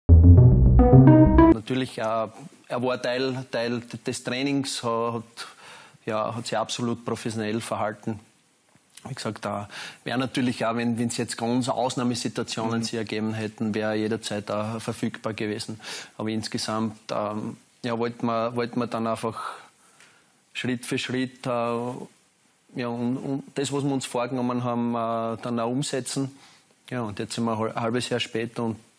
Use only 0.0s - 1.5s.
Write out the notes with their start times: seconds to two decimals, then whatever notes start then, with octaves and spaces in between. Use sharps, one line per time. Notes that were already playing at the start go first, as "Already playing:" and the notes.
0.09 E2
0.24 F2
0.38 B2
0.52 B1
0.66 B1
0.79 B3
0.93 C3
1.07 D#4
1.26 C2
1.38 E4